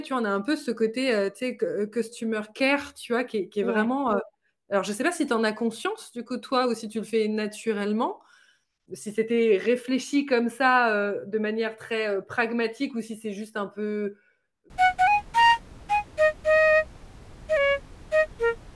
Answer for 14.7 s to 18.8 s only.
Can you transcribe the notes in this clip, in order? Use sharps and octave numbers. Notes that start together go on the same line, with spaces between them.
F#5
F#5
G#5
A#5
G#5
D#5
D#5
D#5
C#5
D#5
A#4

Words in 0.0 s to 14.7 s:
Tu vois, on a un peu ce côté euh, tu sais, euh, customer care, tu vois, qui est, qui est Ouais. vraiment. euh, Alors, je sais pas si tu en as conscience, du coup, toi, ou si tu le fais naturellement, si c'était réfléchi comme ça, de manière très pragmatique, ou si c'est juste un peu